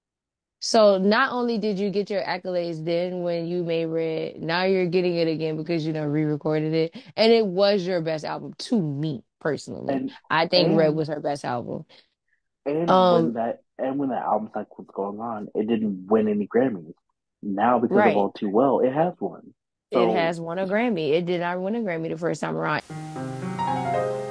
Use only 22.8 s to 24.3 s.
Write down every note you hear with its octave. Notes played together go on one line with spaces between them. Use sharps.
D#3
C3
F#3
A#5
C3 G#5
F#5
F5
G#3 C5 D#5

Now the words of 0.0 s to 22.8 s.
So not only did you get your accolades then when you made Red, now you're getting it again because you know re-recorded it, and it was your best album to me personally. And, I think Red was her best album. and when Um, that, and when that album cycle was going on, it didn't win any Grammys. Now, because of. All Too Well, it has one. It has won a Grammy. It did not win a Grammy the first time around.